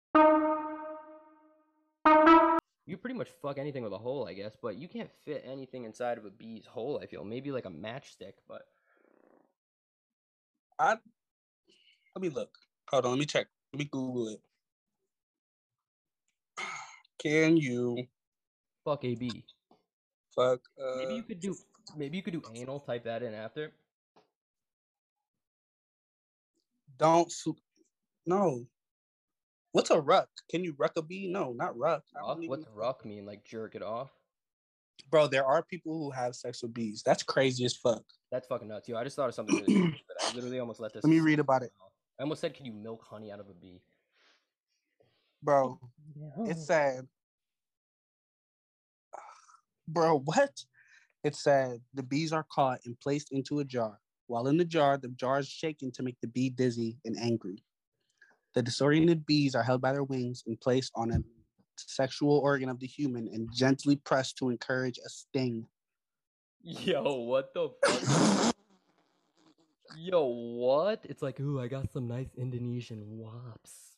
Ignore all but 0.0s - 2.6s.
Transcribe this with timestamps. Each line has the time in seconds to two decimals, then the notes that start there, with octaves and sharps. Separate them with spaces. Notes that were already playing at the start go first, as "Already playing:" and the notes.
0.15 D#4
2.05 D#4
2.26 E4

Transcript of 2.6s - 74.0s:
You pretty much fuck anything with a hole, I guess, but you can't fit anything inside of a bee's hole, I feel. Maybe like a matchstick, but I Let me look. Hold on, let me check. Let me Google it. Can you fuck a bee. fuck uh Maybe you could do maybe you could do anal, type that in after. don't su- no. What's a ruck? Can you ruck a bee? No, not ruck. Ruck? even- What's ruck mean? Like jerk it off? Bro, there are people who have sex with bees. That's crazy as fuck. That's fucking nuts. Yo, I just thought of something really. I literally almost let this Let me read about it. I almost said, can you milk honey out of a bee? Bro, it said Bro, what? It said the bees are caught and placed into a jar. While in the jar, the jar is shaken to make the bee dizzy and angry. The disoriented bees are held by their wings and placed on a sexual organ of the human and gently pressed to encourage a sting. Yo, what the fuck? Yo, what? It's like, ooh, I got some nice Indonesian wops.